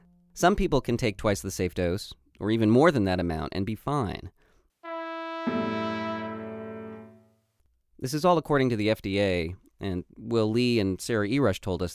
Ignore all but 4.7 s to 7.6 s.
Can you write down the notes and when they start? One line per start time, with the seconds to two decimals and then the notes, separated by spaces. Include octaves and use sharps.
4.85 E4
5.46 F#2 A2 G3